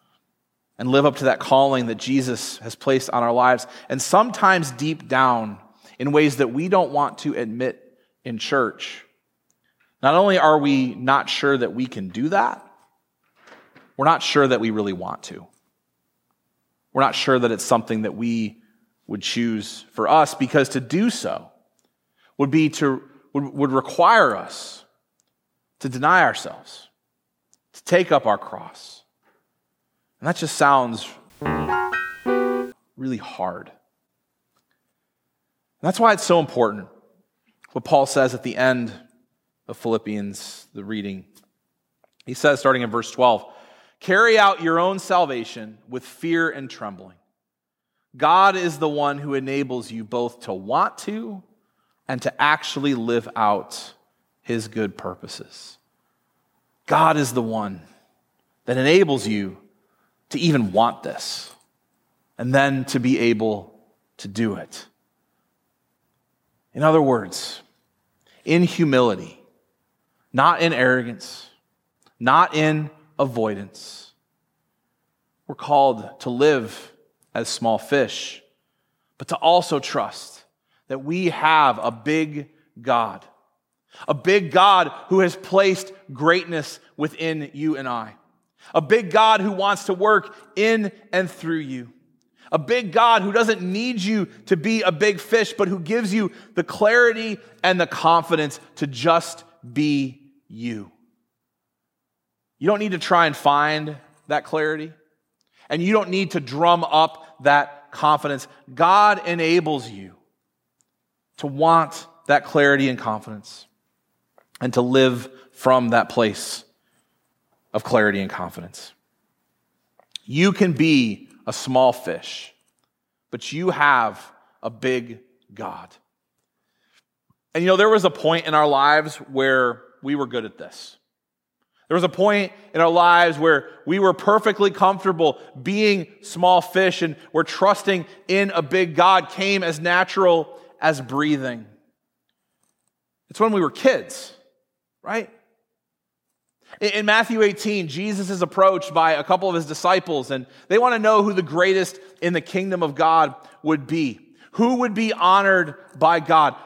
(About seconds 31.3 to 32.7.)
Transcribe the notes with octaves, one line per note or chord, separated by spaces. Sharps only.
D#2 D3
F#4 G#5 A#5 C6 F6
E6 F#6 G6 A#6 D#7
B3 F#4 G4 B4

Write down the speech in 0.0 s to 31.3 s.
and live up to that calling that Jesus has placed on our lives. And sometimes deep down, in ways that we don't want to admit in church, not only are we not sure that we can do that, we're not sure that we really want to. We're not sure that it's something that we would choose for us because to do so would be to would, would require us to deny ourselves, to take up our cross and that just sounds